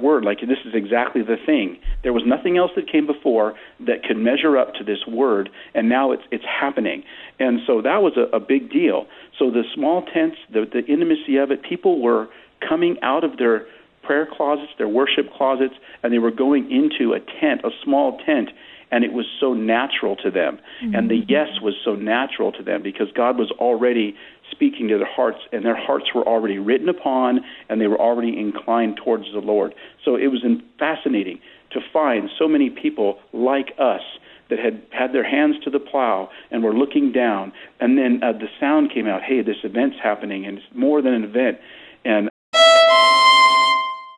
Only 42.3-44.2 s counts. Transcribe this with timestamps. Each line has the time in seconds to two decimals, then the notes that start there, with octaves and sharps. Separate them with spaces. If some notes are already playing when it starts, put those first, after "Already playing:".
42.55 E5
42.90 C6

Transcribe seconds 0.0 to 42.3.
word. Like this is exactly the thing. There was nothing else that came before that could measure up to this word, and now it's it's happening. And so that was a, a big deal. So the small tents, the the intimacy of it, people were coming out of their prayer closets, their worship closets, and they were going into a tent, a small tent, and it was so natural to them. Mm-hmm. And the yes was so natural to them because God was already speaking to their hearts, and their hearts were already written upon, and they were already inclined towards the Lord. So it was fascinating to find so many people like us that had had their hands to the plow and were looking down, and then uh, the sound came out, "Hey, this event's happening, and it's more than an event." And